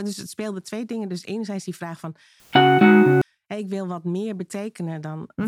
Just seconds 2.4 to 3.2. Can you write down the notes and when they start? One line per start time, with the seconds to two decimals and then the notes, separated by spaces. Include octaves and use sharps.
2.55 C#3 F#4 F#5
2.81 G#3 D#4 F#4 F#5
3.06 C#3